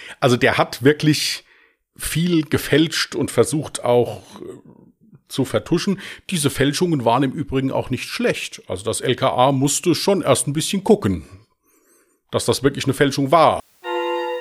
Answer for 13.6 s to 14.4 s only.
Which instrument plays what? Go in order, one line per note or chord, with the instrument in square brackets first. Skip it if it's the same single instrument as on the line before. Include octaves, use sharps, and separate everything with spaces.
[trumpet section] F4 [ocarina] B4 [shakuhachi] A5 [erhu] A#5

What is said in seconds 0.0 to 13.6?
Also der hat wirklich viel gefälscht und versucht auch äh, zu vertuschen. Diese Fälschungen waren im Übrigen auch nicht schlecht. Also das LKA musste schon erst ein bisschen gucken, dass das wirklich eine Fälschung war.